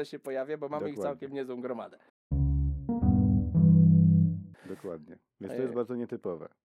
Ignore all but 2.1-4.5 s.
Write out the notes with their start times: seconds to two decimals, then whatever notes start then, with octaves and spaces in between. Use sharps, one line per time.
2.32 C#2
2.89 A#3
3.02 D#1 G2 B3
3.55 G2 E3